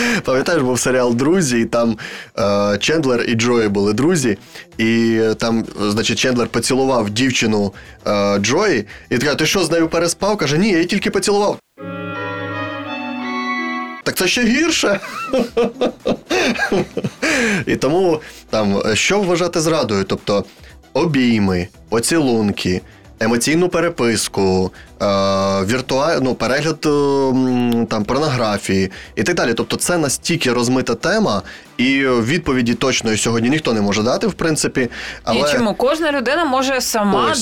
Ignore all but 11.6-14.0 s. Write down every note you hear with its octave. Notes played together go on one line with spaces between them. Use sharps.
G#2 F3 C#4 D4 G#4
G#2 B4 A#6
D#5
B3 A5
F#4 C#6 B6
E4